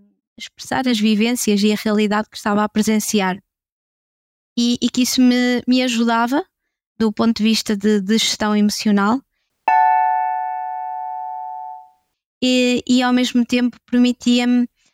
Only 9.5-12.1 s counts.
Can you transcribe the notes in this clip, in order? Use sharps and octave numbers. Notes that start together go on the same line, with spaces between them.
F#5 A5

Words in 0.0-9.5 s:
expressar as vivências e a realidade que estava a presenciar. E, e que isso me, me ajudava do ponto de vista de, de gestão emocional